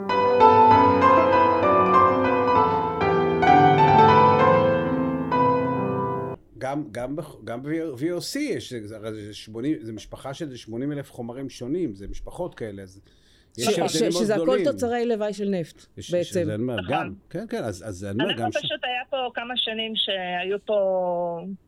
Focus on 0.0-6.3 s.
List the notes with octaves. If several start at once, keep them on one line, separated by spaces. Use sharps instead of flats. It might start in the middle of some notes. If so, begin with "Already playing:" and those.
Already playing: G3
B4 B5
B3
A4 A5
F#2 B4 B5
C5 C6
E4
B4 B5
F#3 D5 D6
D6
C5 C6
C4
B4 B5
B5
E2 A4 A5
E2 G4 G5
F#5
D3 G4 G5
A5
G5
A3
A4 A5
B4 B5
E2 C5 C6
C4
C3 B4 B5
G3